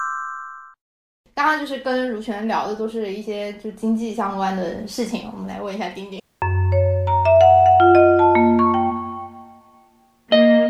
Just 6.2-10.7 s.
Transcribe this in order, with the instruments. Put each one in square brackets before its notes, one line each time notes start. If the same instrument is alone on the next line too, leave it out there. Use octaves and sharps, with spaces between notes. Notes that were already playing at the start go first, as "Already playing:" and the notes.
[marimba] F#2
C#5
A#5
E5
F#5
F#5
F4
D#5
A5
A#3
C#6
G5
[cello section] A#3 [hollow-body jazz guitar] D#5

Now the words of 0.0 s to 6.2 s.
刚刚就是跟如泉聊的都是一些就经济相关的事情，我们来问一下丁丁。